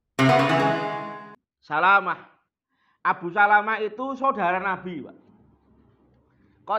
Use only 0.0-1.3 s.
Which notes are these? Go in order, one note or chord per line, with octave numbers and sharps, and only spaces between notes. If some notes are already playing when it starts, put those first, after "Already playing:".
C3
B3
C#3
E3
G#3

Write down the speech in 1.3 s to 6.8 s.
Salamah. Abu Salamah itu saudara Nabi, Pak. Kok